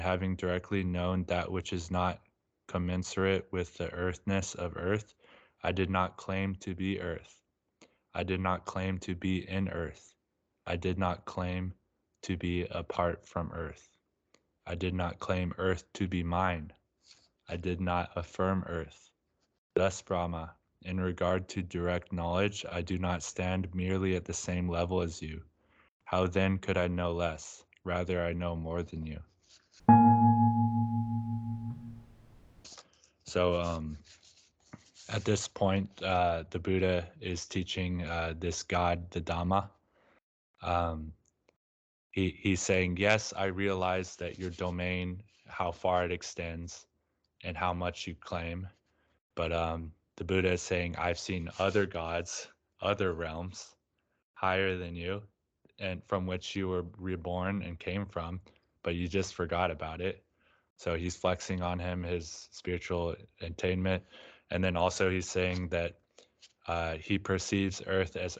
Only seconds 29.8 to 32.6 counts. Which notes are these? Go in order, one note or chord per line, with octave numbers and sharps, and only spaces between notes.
A2 A#3 G#5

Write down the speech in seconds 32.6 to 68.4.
So, um, at this point, uh, the Buddha is teaching uh, this God, the Dhamma, um, he, he's saying, yes, I realize that your domain, how far it extends, and how much you claim. But um, the Buddha is saying, I've seen other gods, other realms higher than you, and from which you were reborn and came from, but you just forgot about it. So he's flexing on him his spiritual attainment. And then also he's saying that uh, he perceives earth as